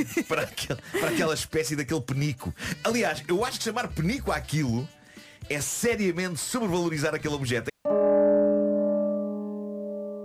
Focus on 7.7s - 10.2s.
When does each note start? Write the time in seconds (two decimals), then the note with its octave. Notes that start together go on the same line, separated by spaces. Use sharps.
7.85 G#3 D4